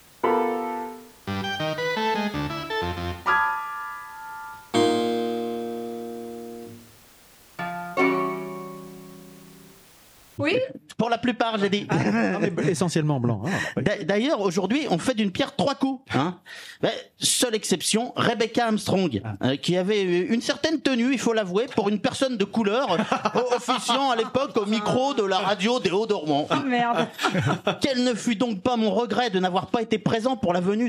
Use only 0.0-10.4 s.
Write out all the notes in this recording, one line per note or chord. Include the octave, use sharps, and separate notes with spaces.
B3 F4 G4 A4 A#4 B5
G2
G5
D#3
B4
A3
G#3
D2
E4
A4
F2
F2
A5 B5 D6 D#6 F6 G#6
A#2 D#4 C6
F3
E3 G3 C#4 F#4 C#5